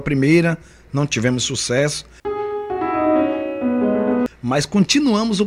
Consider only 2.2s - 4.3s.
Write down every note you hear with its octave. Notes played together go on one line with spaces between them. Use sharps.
G#4
F#4
E4
D#4
D#4
C#4
B3
G#3
A3
B3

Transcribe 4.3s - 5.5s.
mas continuamos o